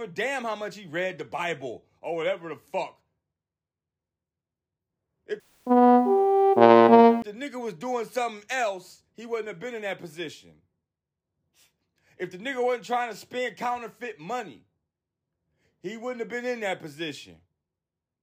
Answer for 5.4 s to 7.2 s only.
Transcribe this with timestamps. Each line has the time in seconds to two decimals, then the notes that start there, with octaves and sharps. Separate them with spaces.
5.67 B3
6.07 G4
6.57 A#2
6.89 A#3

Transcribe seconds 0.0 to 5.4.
a damn how much he read the Bible or whatever the fuck. If